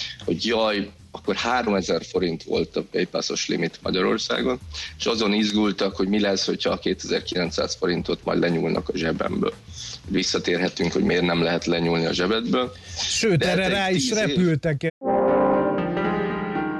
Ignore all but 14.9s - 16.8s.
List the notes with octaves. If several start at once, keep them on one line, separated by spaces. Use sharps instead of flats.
A#1 A#2 G3 C4
D3
D#3
F3
G3
G#3
G#3
D#3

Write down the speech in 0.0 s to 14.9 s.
hogy jaj, akkor 3000 forint volt a PayPass-os limit Magyarországon, és azon izgultak, hogy mi lesz, hogyha a 2900 forintot majd lenyúlnak a zsebemből. Visszatérhetünk, hogy miért nem lehet lenyúlni a zsebedből. Sőt, De erre hát rá is repültek év...